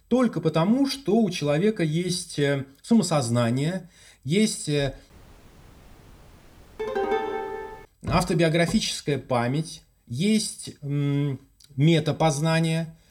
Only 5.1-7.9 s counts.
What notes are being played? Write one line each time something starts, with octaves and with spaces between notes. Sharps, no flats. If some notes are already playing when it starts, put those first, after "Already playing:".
A4
C5
G4
D#4
A4